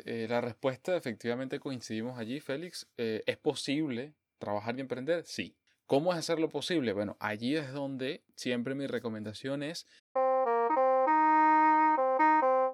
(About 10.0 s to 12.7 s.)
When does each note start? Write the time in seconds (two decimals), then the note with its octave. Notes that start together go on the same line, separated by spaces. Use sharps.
10.16 C4
10.46 A#3
10.70 D#4
10.76 C4
11.07 D#4
11.97 C4
12.19 D#4
12.42 C4